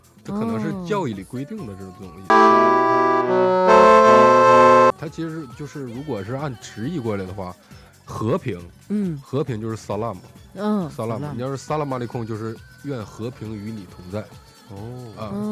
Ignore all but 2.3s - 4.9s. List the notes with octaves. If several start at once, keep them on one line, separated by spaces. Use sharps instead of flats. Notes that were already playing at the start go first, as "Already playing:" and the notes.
Already playing: A3 E4 G4
B2
B2
F#3
A3 A4 C5
B2
B2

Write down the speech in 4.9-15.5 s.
它其实就是如果是按直译过来的话，和平嗯。和平就是萨拉姆嗯，萨拉姆，你要是萨拉马里控就是愿和平与你同在。哦，啊哦。